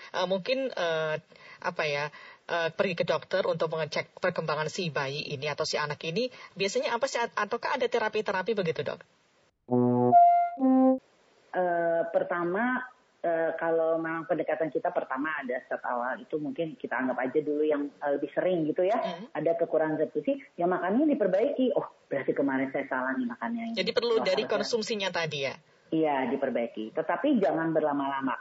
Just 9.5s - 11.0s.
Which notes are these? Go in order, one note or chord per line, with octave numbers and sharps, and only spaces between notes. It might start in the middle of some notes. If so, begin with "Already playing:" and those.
B2
F5
C4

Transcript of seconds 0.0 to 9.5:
eh, mungkin eh, apa ya eh, pergi ke dokter untuk mengecek perkembangan si bayi ini atau si anak ini, biasanya apa sih ataukah ada terapi-terapi begitu dok?